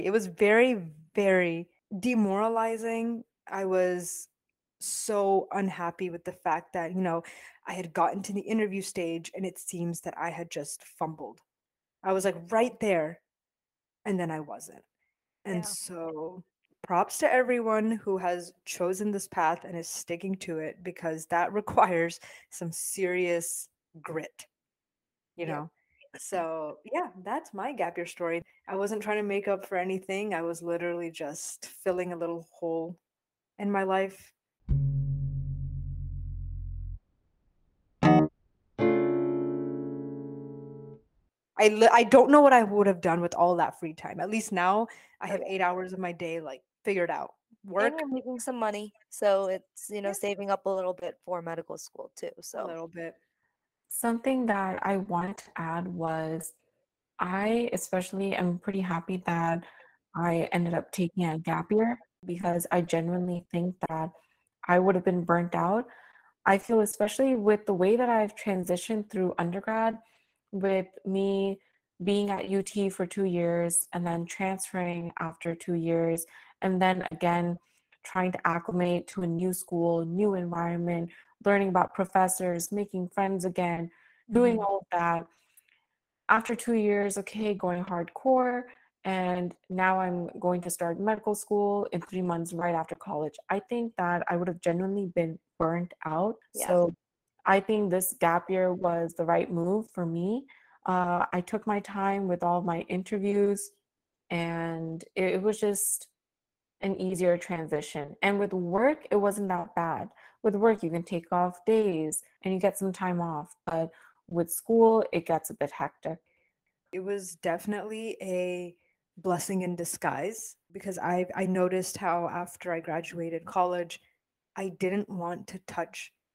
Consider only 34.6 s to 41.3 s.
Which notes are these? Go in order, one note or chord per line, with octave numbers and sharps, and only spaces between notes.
F1 C#3
D#2 D#3 F3 F#5
C#3 A3 D4 F4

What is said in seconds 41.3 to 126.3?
I li- I don't know what I would have done with all that free time. At least now I have 8 hours of my day like figured out. Work And making some money, so it's you know Yeah. saving up a little bit for medical school too. So a little bit. Something that I wanted to add was I especially am pretty happy that I ended up taking a gap year because I genuinely think that I would have been burnt out. I feel, especially with the way that I've transitioned through undergrad, with me being at UT for two years and then transferring after two years, and then again trying to acclimate to a new school, new environment, learning about professors, making friends again, doing Mhm. all of that. After two years, okay, going hardcore, and now I'm going to start medical school in three months right after college. I think that I would have genuinely been burnt out. Yeah. So I think this gap year was the right move for me. Uh, I took my time with all my interviews, and it, it was just an easier transition. And with work, it wasn't that bad. With work, you can take off days and you get some time off. But with school, it gets a bit hectic. it was definitely a blessing in disguise because I I noticed how after I graduated college, I didn't want to touch